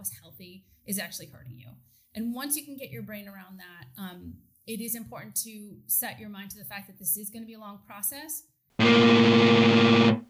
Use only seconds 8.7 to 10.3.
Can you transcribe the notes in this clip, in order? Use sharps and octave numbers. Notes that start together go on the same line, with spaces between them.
A2 A#3